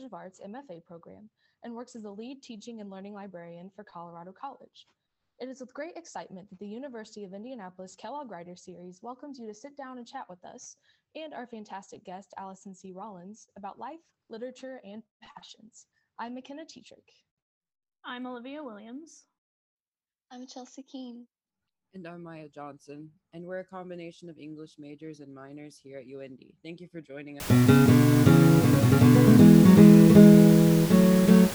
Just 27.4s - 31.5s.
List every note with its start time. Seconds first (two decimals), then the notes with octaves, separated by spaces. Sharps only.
27.50 B2
27.68 C#3
27.88 B2 D3
28.26 C#3 E3
28.63 B2 D3
28.73 C#3
28.82 B2
28.92 C#3
29.01 B2 D3
29.14 B3
29.27 A3
29.39 E3 G#3
29.65 F#3
29.77 E3 G#3
30.10 A3
30.15 E3 G#3
30.90 F#3 A3
31.28 F#3 A3